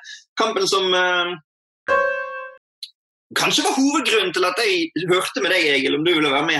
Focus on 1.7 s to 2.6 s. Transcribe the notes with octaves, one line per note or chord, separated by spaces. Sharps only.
C5 C#5 G6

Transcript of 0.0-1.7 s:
kampen som